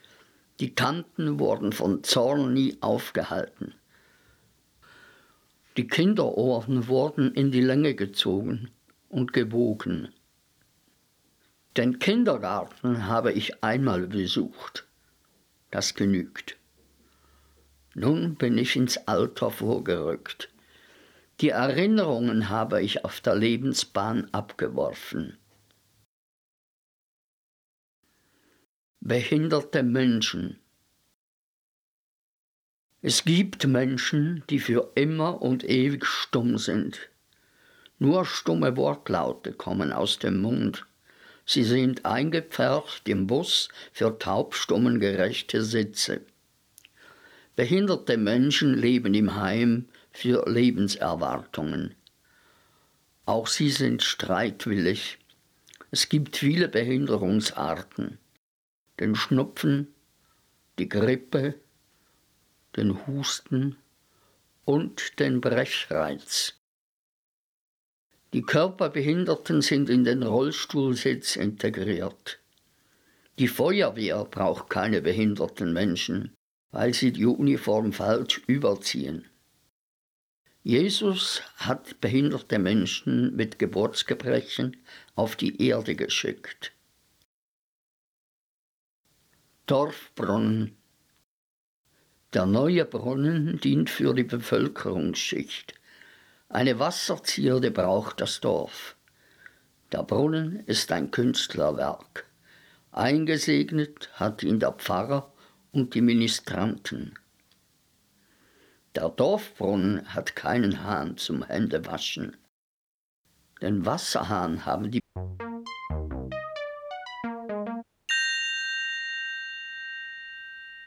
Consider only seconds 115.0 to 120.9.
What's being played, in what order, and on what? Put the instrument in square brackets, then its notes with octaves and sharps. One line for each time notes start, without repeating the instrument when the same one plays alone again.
[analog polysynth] F#2
A#3
C6
D#2
C2
D#5
D5
F#5
B5
A#3
G#3
A#3
[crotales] G6 A#6 F7